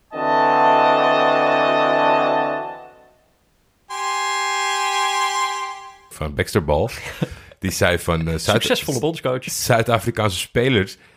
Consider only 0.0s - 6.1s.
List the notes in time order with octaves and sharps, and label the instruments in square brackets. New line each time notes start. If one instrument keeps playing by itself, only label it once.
[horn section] D3 E3 C4 F#4 D#5 A5
[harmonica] G4 G#5 C6